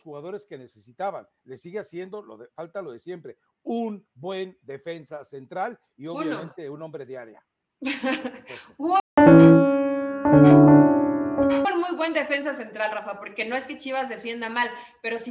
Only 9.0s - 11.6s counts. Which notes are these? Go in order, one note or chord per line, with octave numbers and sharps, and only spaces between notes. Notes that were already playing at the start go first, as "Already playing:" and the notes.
D4
E3 C#4
D4
D3 C#4
F#4
E4
D4
C#4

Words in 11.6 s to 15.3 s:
un muy buen defensa central, Rafa, porque no es que Chivas defienda mal, pero sí